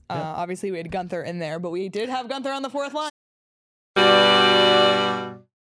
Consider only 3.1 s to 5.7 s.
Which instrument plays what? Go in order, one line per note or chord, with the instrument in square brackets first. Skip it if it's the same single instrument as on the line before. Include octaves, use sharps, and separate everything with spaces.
[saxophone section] G2 B2 G3 F#4 D5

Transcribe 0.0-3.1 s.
Uh, obviously, we had Guenther in there, but we did have Guenther on the fourth line.